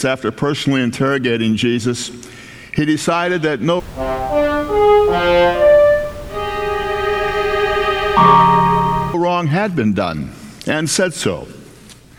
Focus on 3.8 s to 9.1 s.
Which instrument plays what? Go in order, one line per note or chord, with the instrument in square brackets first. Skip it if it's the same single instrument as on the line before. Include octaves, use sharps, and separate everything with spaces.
[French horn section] C3
D4
G#4
F3
D5
[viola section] G4 G#4 D#5
[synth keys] C#3 F3 G#3 [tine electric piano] A#5 C#6 [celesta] D6